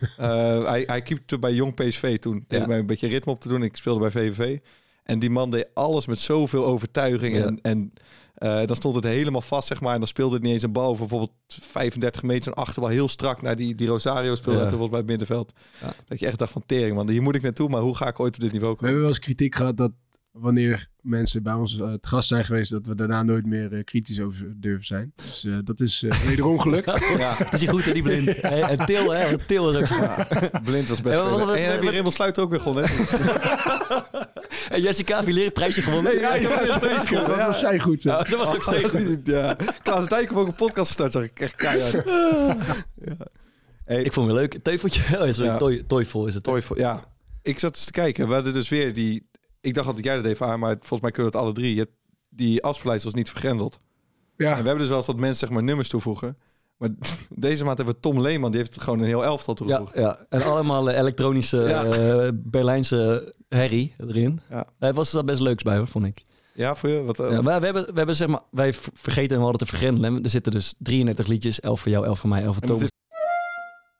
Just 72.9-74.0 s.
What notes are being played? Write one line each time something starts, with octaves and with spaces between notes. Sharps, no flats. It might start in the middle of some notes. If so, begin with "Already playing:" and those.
E5
D#5
F5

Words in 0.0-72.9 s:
Eh, hij, hij keepte bij Jong PSV toen. Deed Ja. mij een beetje ritme op te doen. Ik speelde bij VVV. En die man deed alles met zoveel overtuiging. Ja. En, en eh, dan stond het helemaal vast, zeg maar. En dan speelde het niet eens een bal bijvoorbeeld 35 meter. Een achterbal heel strak naar die, die Rosario speelde. Ja. volgens bij het middenveld. Ja. Dat je echt dacht van tering, man. Hier moet ik naartoe, maar hoe ga ik ooit op dit niveau We komen? hebben wel eens kritiek gehad dat wanneer mensen bij ons uh, te gast zijn geweest, dat we daarna nooit meer uh, kritisch over durven zijn. Dus uh, dat is wederom gelukt. ja. Het is je goed, hè, die blind. Hey, en Til, hè? Want Til is ook... Ja, blind was best wel. En, en heb je Sluiter ook weer gewonnen. en Jessica Villiers prijsje gewonnen. Nee, ja, ja, ja, prijsje gewonnen. Dat was zij goed, zo. Ja, dat was ook steeds goed. Ja. Klaas Dijk heeft ook een podcast gestart, zag ik echt keihard. ja. Hey. Ik vond het leuk. Teufeltje. Oh, sorry, ja. toy, toyful is het. Toyful, ja. Ik zat eens te kijken. We hadden dus weer die... Ik dacht dat jij dat even aan, maar volgens mij kunnen we het alle drie. Je hebt, die afspeellijst was niet vergrendeld. Ja. En we hebben dus wel eens dat mensen zeg maar nummers toevoegen. Maar deze maand hebben we Tom Leeman, die heeft gewoon een heel elftal toegevoegd. Ja, ja. en allemaal uh, elektronische ja. uh, Berlijnse herrie erin. Ja. Daar was er best leuks bij hoor, vond ik. Ja, voor je? Wat, uh, ja, maar we hebben, we hebben zeg maar, wij vergeten hem hadden te vergrendelen. Er zitten dus 33 liedjes, 11 voor jou, 11 voor mij, 11 voor Thomas.